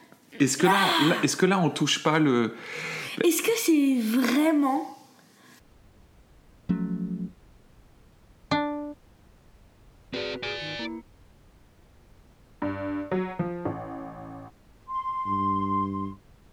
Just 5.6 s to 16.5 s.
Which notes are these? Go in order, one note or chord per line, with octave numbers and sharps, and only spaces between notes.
F3 F#3 A3 C#4
D4
C4 F#4 G#4 B4 D5
G#4 D5 G#5
D#3 C#7
A#3 E4
G2
F#3
F3
A1
C6
G2